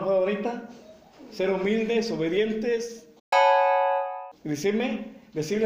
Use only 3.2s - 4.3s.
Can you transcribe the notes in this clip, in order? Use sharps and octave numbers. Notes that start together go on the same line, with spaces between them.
C#5 F#5 G#5 A5 B5 D#6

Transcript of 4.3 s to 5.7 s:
y decirme, decirle